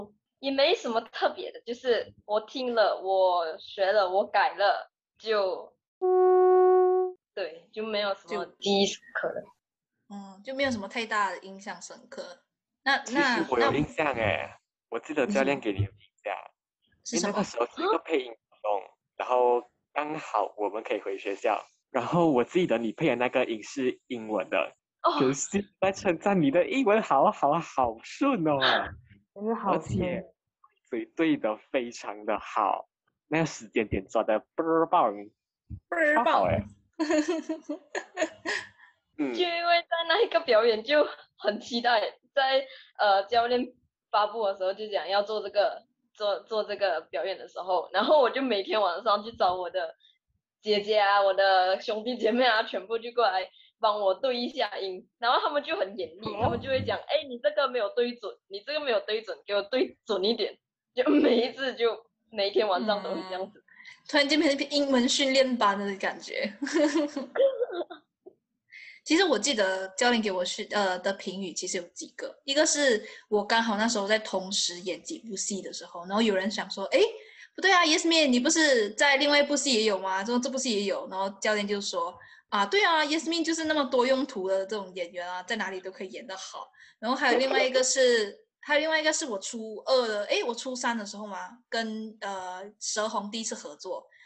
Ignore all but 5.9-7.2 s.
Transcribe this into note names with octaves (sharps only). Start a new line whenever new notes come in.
F#4